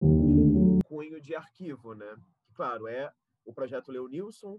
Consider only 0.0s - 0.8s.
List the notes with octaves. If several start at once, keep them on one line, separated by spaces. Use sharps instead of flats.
D#2
D3
A3
F#3